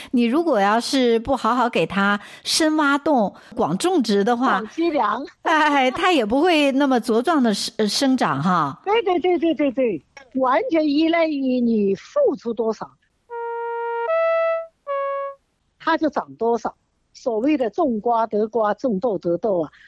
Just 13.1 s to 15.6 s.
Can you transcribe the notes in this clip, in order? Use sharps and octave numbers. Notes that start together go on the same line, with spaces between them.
A#4
E5
C#5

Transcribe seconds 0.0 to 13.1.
你如果要是不好好给它深挖洞、广种植的话，广积粮，哎，它也不会那么茁壮的生生长哈。对对对对对对，完全依赖于你付出多少，